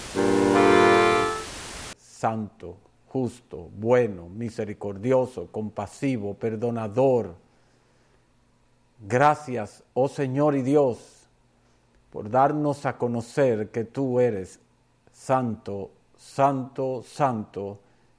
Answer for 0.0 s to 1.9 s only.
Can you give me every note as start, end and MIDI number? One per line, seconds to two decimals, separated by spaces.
0.15 1.24 43
0.15 1.24 46
0.55 1.43 65
0.55 1.43 67
0.55 1.43 69